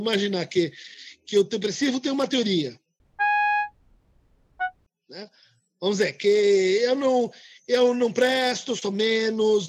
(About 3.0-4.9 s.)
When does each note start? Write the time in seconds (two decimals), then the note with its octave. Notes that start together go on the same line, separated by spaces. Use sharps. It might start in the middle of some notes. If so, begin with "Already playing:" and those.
3.20 G#5
4.60 F#5